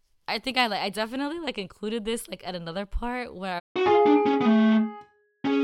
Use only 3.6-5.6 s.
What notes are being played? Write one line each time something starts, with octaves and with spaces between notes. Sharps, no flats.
F#4
F4 G#4
D4
C#4
B3
A3
C#4 G#4